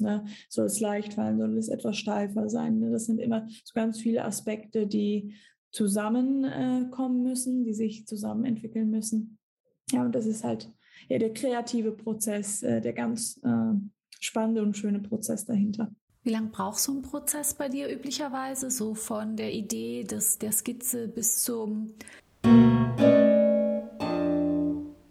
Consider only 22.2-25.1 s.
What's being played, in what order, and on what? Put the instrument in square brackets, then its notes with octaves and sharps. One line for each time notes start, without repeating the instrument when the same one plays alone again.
[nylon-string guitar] D2 B2 A3 A#3 F#4 E5
A3 C#4 B4 C5 D5 D#5
F2 D4 D#5 A5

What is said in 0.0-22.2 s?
Ne? Soll es leicht fallen, soll es etwas steifer sein? Ne? Das sind immer so ganz viele Aspekte, die zusammenkommen äh, müssen, die sich zusammen entwickeln müssen. Ja, und das ist halt ja der kreative Prozess, äh, der ganz äh, spannende und schöne Prozess dahinter. Wie lange braucht so ein Prozess bei dir üblicherweise? So von der Idee des, der Skizze bis zum